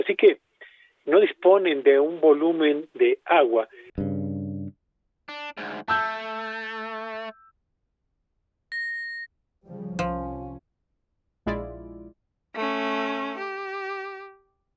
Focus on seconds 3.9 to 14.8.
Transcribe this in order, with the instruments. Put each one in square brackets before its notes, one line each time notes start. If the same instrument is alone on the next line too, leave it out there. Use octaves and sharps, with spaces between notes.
[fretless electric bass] G2 C#3
[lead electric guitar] D4
D2 G#2
[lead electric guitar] A3 [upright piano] A5 E6 G6
[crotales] A#6
[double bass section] C#3 F3 G3
[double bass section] C2 C#4 [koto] F3
[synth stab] A#1 G#3 E4 F4 D5
[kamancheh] A3 C#4
G4